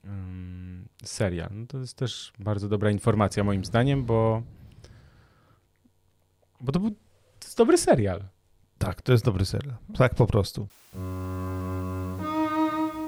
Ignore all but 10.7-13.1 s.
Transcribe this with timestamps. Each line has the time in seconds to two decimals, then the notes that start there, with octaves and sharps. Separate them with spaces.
10.95 F#2
12.22 D#4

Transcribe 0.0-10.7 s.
serial. No to jest też bardzo dobra informacja moim zdaniem, bo bo to był to jest dobry serial. Tak, to jest dobry serial. Tak po prostu.